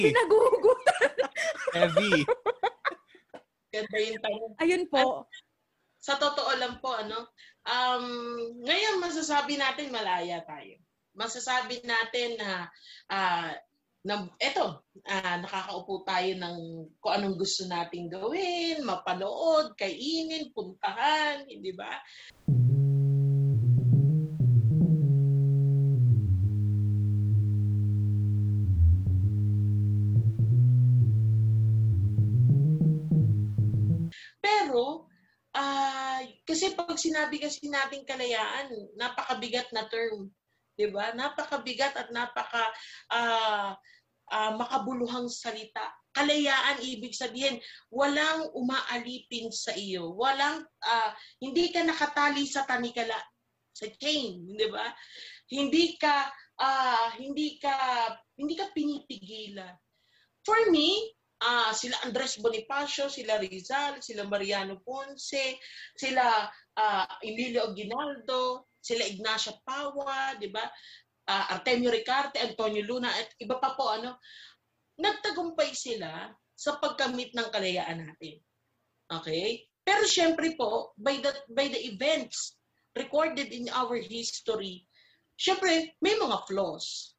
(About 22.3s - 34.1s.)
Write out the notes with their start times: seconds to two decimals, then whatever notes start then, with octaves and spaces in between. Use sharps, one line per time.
22.48 C#3
22.53 B2
22.69 C#3
23.54 A2
23.62 B2
23.78 B2
23.93 C#3
24.09 D#3
24.40 B2
24.56 A2
24.71 D#3
24.81 E3
24.87 D#3
25.02 C#3
25.95 B2
26.11 G#2
26.26 F#2
26.43 G#2
27.31 A2
27.35 G#2
28.65 F#2
28.75 E2
28.92 F#2
29.07 F#2
29.23 G#2
30.16 A2
30.39 A2
30.51 B2
31.01 G#2
31.09 A2
31.92 F#2
32.03 G#2
32.18 G#2
32.34 B2
32.49 C#3
32.65 D#3
32.81 D#3
33.11 D#3
33.21 A2
33.27 G#2
33.58 G#2
33.74 G#2
33.90 E3